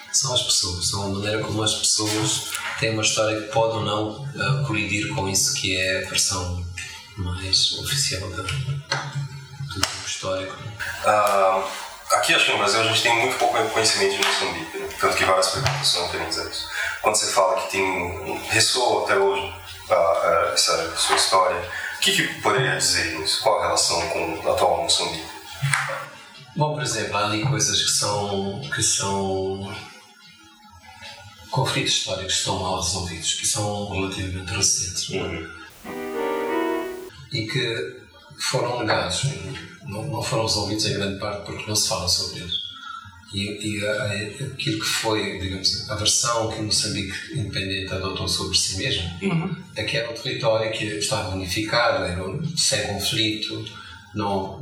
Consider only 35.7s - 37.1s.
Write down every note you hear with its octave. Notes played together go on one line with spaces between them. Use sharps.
B3 D#4 G4
D4 A#4 C#5
E4 F#4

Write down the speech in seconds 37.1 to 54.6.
e que foram negados, não, não foram resolvidos em grande parte porque não se fala sobre eles. E, e aquilo que foi, digamos, a versão que Moçambique independente adotou sobre si mesmo, uhum. é que era um território que estava unificado, era sem conflito, não,